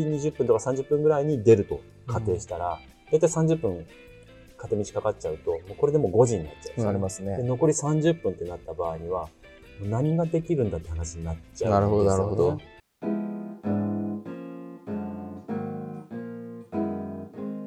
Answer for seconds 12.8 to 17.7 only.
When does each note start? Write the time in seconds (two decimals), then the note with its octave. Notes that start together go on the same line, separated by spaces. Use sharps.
13.02 F3 G#3 B3 E4 G4
13.63 G#2 E3 G#3 B3 D4
14.25 F3 A#3 C#4
14.87 F#2 D3 F3 G#3
15.48 G#2 D#3 F#3 A#3
16.11 A#2 F3 A#3
16.72 F#2 D#3 G#3 B3 E4
17.33 D#3 G#3 C4